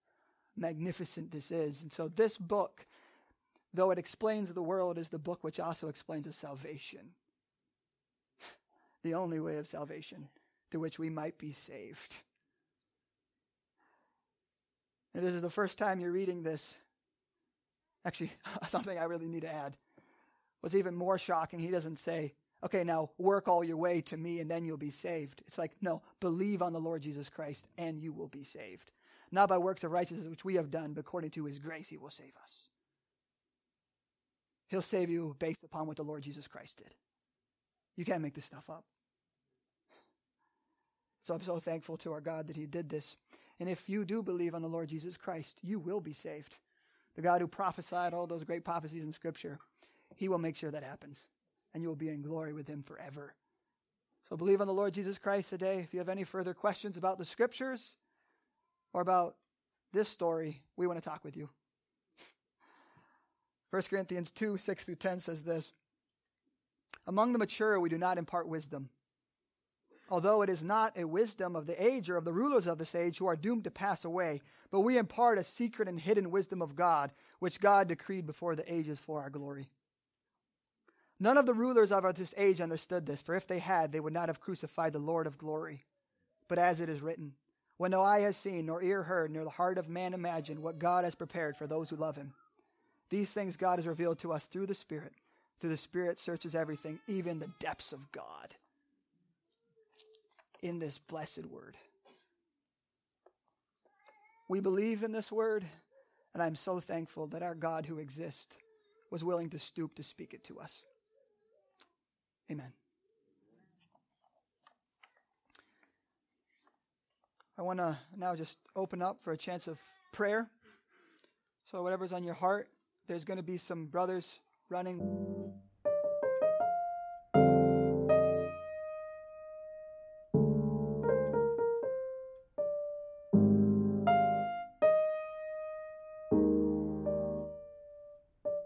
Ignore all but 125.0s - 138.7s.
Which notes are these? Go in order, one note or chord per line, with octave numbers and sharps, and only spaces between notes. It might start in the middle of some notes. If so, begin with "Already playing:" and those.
Already playing: G2 F3 G#3 D4
D5
D5
C5
D#5
F5
F2 D3 G3 C4 F5
D#5
D2 D3 G#3
A#4
C5
A#4
A#4
C5
D5
G#1 G#2 G3
F5
D#5
D#2 D#3 G#3 D#4
D5
D5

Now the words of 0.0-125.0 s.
magnificent this is. And so this book, though it explains the world, is the book which also explains the salvation. the only way of salvation through which we might be saved. And this is the first time you're reading this, Actually, something I really need to add. What's even more shocking, he doesn't say, okay, now work all your way to me and then you'll be saved. It's like, no, believe on the Lord Jesus Christ and you will be saved. Not by works of righteousness which we have done, but according to his grace, he will save us. He'll save you based upon what the Lord Jesus Christ did. You can't make this stuff up. So I'm so thankful to our God that he did this. And if you do believe on the Lord Jesus Christ, you will be saved the God who prophesied all those great prophecies in Scripture, he will make sure that happens. And you will be in glory with him forever. So believe on the Lord Jesus Christ today. If you have any further questions about the Scriptures or about this story, we want to talk with you. 1 Corinthians 2 6 through 10 says this Among the mature, we do not impart wisdom although it is not a wisdom of the age or of the rulers of this age who are doomed to pass away, but we impart a secret and hidden wisdom of God, which God decreed before the ages for our glory. None of the rulers of this age understood this, for if they had, they would not have crucified the Lord of glory. But as it is written, when no eye has seen, nor ear heard, nor the heart of man imagined what God has prepared for those who love him. These things God has revealed to us through the Spirit. Through the Spirit searches everything, even the depths of God in this blessed word. We believe in this word, And I'm so thankful that our God who exists was willing to stoop to speak it to us. Amen. I want to now just open up for a chance of prayer. So, whatever's on your heart, there's going to be some brothers running